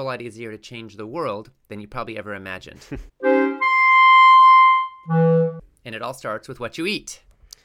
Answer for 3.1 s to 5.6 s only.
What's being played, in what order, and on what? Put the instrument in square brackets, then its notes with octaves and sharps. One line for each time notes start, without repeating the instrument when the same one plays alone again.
[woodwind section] C#4 D#4 G4 C5
C6
E3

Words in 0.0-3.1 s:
a lot easier to change the world than you probably ever imagined.